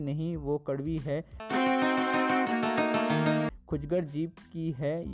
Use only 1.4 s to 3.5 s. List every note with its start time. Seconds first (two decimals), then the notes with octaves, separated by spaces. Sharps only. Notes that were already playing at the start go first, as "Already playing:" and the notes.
Already playing: A3
1.50 C4 F#4
1.66 F#4
1.82 D#4
1.97 F#4
2.14 D#4
2.29 F#4
2.46 A#3 F#4
2.63 A3
2.78 D#4
2.94 A3
3.10 D#3
3.26 D#4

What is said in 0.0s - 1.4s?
नहीं, वो कड़वी है,